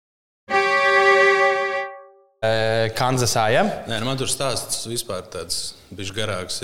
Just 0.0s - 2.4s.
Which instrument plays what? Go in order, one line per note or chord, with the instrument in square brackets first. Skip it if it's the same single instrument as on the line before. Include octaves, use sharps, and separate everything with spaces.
[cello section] G4 C#5